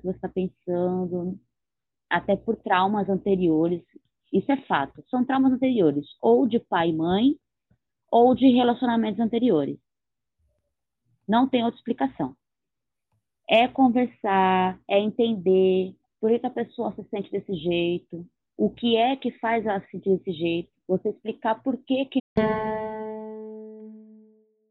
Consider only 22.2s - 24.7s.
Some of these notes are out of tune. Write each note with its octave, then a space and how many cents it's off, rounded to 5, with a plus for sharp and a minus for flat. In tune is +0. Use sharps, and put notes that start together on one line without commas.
A3 -25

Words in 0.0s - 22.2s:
você está pensando, até por traumas anteriores. Isso é fato, são traumas anteriores, ou de pai e mãe, ou de relacionamentos anteriores. Não tem outra explicação. É conversar, é entender por que a pessoa se sente desse jeito, o que é que faz ela se sentir desse jeito, você explicar por que, que